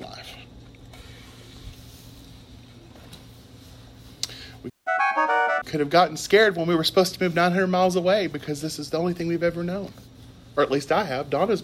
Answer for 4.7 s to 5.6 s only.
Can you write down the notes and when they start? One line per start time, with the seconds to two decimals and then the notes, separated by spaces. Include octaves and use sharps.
4.87 E5 F#5
4.99 G5 G#5 C#6
5.16 D#4 C#5
5.28 A#4 D5 F#5
5.48 D5 E5 F#5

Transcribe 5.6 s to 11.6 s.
could have gotten scared when we were supposed to move 900 miles away because this is the only thing we've ever known. Or at least I have. Donna's